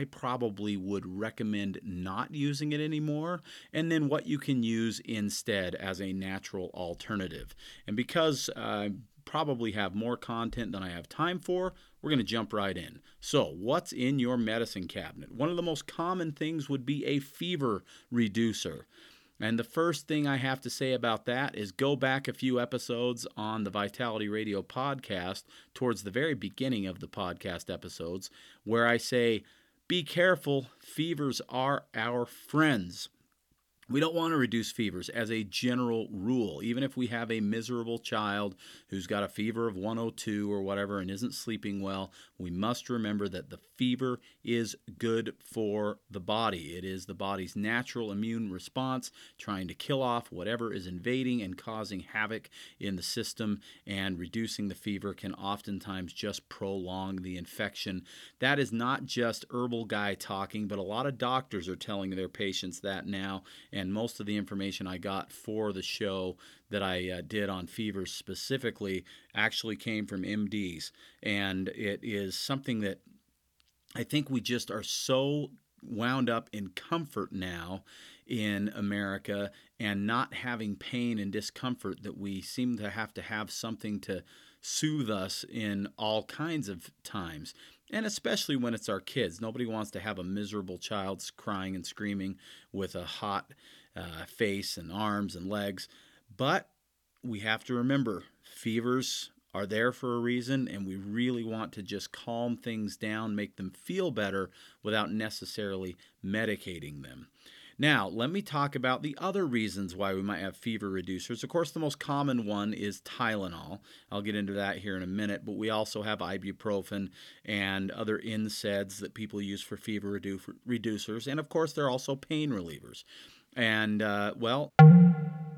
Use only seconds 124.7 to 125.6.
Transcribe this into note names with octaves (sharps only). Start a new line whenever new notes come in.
D#3
F3